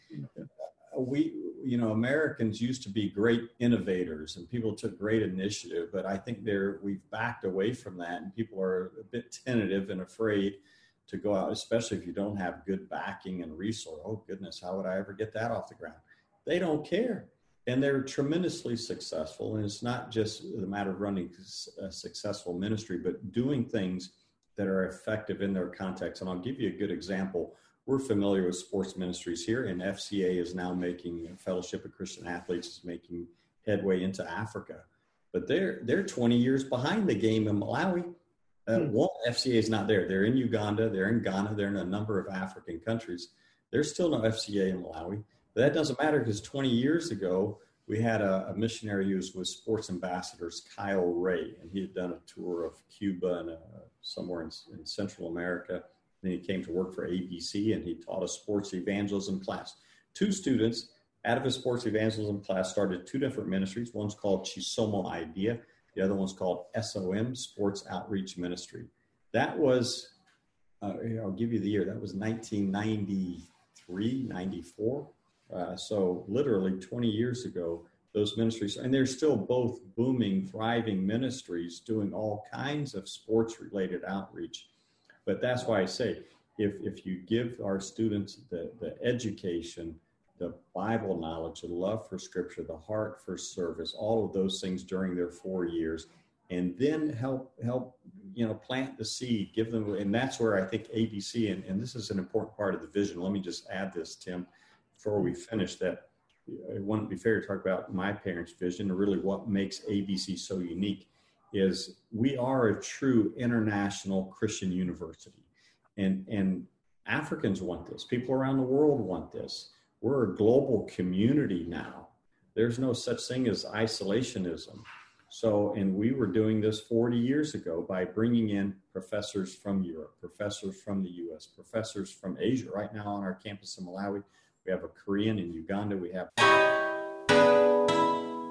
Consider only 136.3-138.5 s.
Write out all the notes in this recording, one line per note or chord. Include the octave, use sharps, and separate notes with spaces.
E4 G4 C#5 D#5 G#5 A#5
B3 D4 G#4 B4
E4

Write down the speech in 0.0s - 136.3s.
Mm-hmm. We you know Americans used to be great innovators and people took great initiative, but I think they're we've backed away from that and people are a bit tentative and afraid to go out, especially if you don't have good backing and resource. Oh goodness, how would I ever get that off the ground? They don't care. And they're tremendously successful. And it's not just the matter of running a successful ministry, but doing things that are effective in their context. And I'll give you a good example we're familiar with sports ministries here, and FCA is now making Fellowship of Christian Athletes is making headway into Africa, but they're they're 20 years behind the game in Malawi. Uh, hmm. One FCA is not there. They're in Uganda, they're in Ghana, they're in a number of African countries. There's still no FCA in Malawi. But that doesn't matter because 20 years ago we had a, a missionary who was with sports ambassadors, Kyle Ray, and he had done a tour of Cuba and uh, somewhere in, in Central America then he came to work for ABC and he taught a sports evangelism class. Two students out of his sports evangelism class started two different ministries. One's called Chisomo Idea, the other one's called SOM, Sports Outreach Ministry. That was, uh, I'll give you the year, that was 1993, 94. Uh, so literally 20 years ago, those ministries, and they're still both booming, thriving ministries doing all kinds of sports related outreach. But that's why I say if, if you give our students the, the education, the Bible knowledge, the love for Scripture, the heart for service, all of those things during their four years, and then help help you know plant the seed, give them, and that's where I think ABC and, and this is an important part of the vision. Let me just add this, Tim, before we finish that. It wouldn't be fair to talk about my parents' vision, or really what makes ABC so unique is we are a true international Christian university. And, and Africans want this. People around the world want this. We're a global community now. There's no such thing as isolationism. So, and we were doing this 40 years ago by bringing in professors from Europe, professors from the US, professors from Asia. Right now on our campus in Malawi, we have a Korean in Uganda, we have